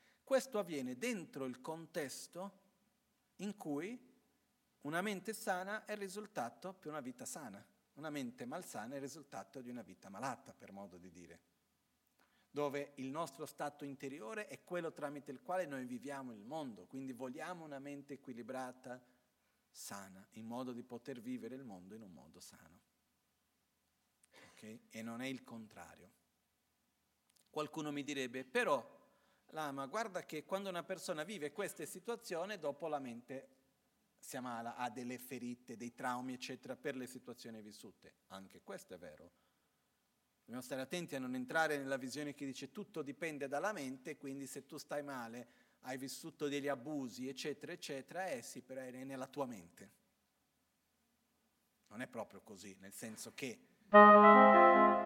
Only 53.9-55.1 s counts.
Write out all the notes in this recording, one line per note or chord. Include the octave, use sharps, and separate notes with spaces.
G#3 D#5
G#3
E5
C4
F4
G#3